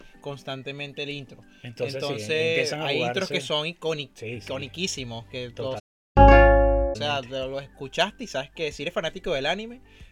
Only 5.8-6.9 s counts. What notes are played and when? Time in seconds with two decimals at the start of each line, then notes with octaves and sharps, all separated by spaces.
6.17 G#1 C#4
6.28 F4 C#5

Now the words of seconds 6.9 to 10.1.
Totalmente. lo lo escuchaste y sabes que si eres fanático del anime,